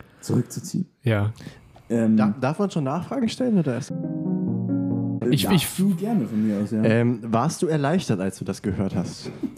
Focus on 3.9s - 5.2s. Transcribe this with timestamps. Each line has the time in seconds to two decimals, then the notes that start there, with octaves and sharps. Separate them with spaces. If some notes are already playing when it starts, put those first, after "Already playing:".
Already playing: D#3 F3 C4
4.04 D#4
4.25 F#3
4.48 A#2
4.69 C#4
4.90 A#2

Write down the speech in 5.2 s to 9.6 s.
Ich- darfst du gerne von mir aus, ja. ähm, warst du erleichtert, als du das gehört hast?